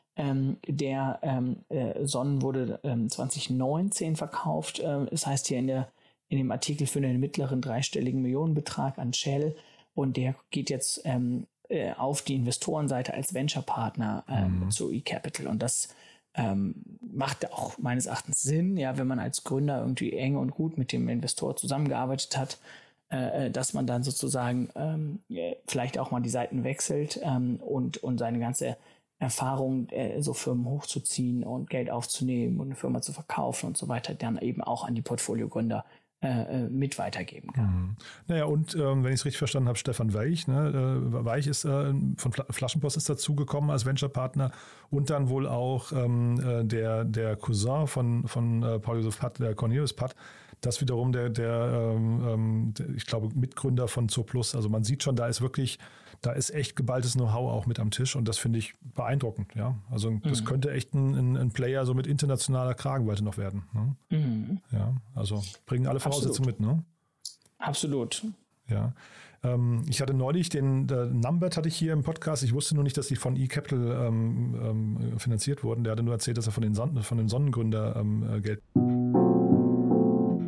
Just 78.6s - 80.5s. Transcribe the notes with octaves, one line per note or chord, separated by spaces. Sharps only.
B2
F#3 A3 C4 F4
B2
F#3 A3 C4 F4
F3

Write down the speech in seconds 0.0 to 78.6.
ähm, der ähm, äh, Sonnen wurde ähm, 2019 verkauft. Ähm, es heißt hier in, der, in dem Artikel für einen mittleren dreistelligen Millionenbetrag an Shell. Und der geht jetzt ähm, äh, auf die Investorenseite als Venture-Partner ähm, mhm. zu eCapital. Und das ähm, macht auch meines Erachtens Sinn, ja, wenn man als Gründer irgendwie eng und gut mit dem Investor zusammengearbeitet hat, äh, äh dass man dann sozusagen ähm, vielleicht auch mal die Seiten wechselt ähm, und, und seine ganze Erfahrung, äh, so Firmen hochzuziehen und Geld aufzunehmen und eine Firma zu verkaufen und so weiter, dann eben auch an die Portfoliogründer äh, äh, mit weitergeben kann. Mhm. Naja, und ähm, wenn ich es richtig verstanden habe, Stefan Weich, ne, äh, Weich ist äh, von Flaschenpost ist dazugekommen als Venture-Partner und dann wohl auch ähm, äh, der, der Cousin von, von Paul Josef Patt, der Cornelius Patt, das wiederum der, der, ähm, ähm, der, ich glaube, Mitgründer von Zooplus. Also man sieht schon, da ist wirklich, da ist echt geballtes Know-how auch mit am Tisch und das finde ich beeindruckend, ja. Also das mhm. könnte echt ein, ein, ein, Player so mit internationaler Kragenweite noch werden. Ne? Mhm. Ja, also bringen alle Voraussetzungen mit, ne? Absolut. Ja. Ähm, ich hatte neulich den Numbert hatte ich hier im Podcast. Ich wusste nur nicht, dass die von eCapital ähm, ähm, finanziert wurden. Der hatte nur erzählt, dass er von den, Son von dem Sonnengründer ähm, äh, Geld